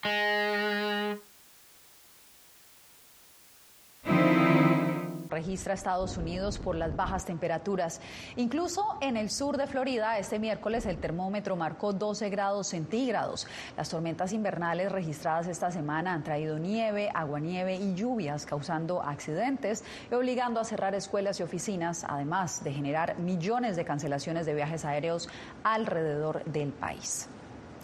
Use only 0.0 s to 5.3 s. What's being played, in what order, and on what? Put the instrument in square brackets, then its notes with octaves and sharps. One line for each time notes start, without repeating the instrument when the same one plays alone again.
[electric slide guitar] G#3
[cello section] D3 D#3 F3 C4 D#4 E4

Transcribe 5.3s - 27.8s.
registra Estados Unidos por las bajas temperaturas. Incluso en el sur de Florida, este miércoles el termómetro marcó 12 grados centígrados. Las tormentas invernales registradas esta semana han traído nieve, aguanieve y lluvias, causando accidentes y obligando a cerrar escuelas y oficinas, además de generar millones de cancelaciones de viajes aéreos alrededor del país.